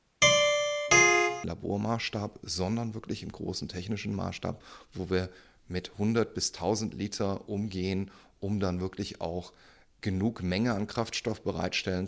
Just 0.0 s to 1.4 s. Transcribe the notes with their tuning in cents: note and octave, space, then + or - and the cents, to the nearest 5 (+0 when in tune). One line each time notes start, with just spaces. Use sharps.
D5 +0 C6 -5
F4 +10 G#4 +0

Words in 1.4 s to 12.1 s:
Labormaßstab, sondern wirklich im großen technischen Maßstab, wo wir mit 100 bis 1000 Liter umgehen, um dann wirklich auch genug Menge an Kraftstoff bereitstellen